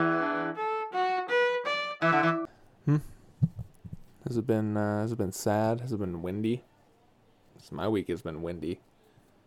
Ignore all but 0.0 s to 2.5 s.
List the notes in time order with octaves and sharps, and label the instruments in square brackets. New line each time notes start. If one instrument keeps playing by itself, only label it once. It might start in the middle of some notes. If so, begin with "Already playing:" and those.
Already playing: [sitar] E2 E3
[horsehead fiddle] D4
A4
F#4
B4
D5
[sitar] E3 [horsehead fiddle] E5
[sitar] D3
E3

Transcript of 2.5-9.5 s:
Hmm. Has it been uh, has it been sad? Has it been windy? My week has been windy.